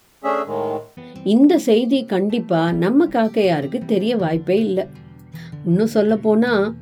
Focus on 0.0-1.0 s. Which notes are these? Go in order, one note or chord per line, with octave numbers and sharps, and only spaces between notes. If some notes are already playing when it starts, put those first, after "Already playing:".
A3 C#4 D4 G#4 E5
A2 D#3 G#3